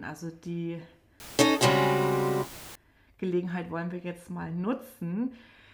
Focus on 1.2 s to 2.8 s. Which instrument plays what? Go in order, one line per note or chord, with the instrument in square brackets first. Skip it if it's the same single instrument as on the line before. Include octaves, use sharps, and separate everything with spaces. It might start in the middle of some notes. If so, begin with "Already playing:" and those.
[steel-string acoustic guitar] C#4 D#4 A4 D#5
C#3 G3 G#3 C4 F#4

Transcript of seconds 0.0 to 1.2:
Also die